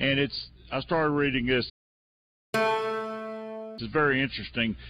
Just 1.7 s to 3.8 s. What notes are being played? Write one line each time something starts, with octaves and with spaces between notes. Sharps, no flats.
A3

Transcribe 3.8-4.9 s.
It's very interesting.